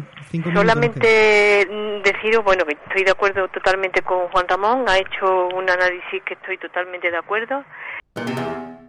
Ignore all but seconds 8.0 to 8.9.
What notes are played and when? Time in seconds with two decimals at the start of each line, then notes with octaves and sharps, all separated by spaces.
8.17 A#2
8.27 C3
8.37 E2